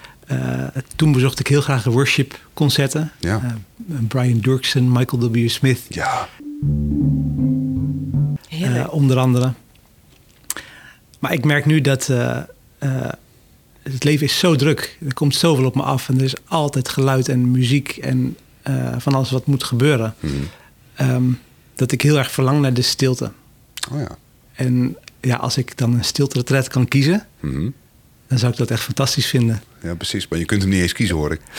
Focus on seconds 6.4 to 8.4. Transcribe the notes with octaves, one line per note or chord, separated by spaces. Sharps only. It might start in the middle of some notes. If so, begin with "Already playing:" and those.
Already playing: D4
D2 D3
D4
D2 D3 C4
C4
B3
F#2 D3 C4
F#2 D3
D3 B3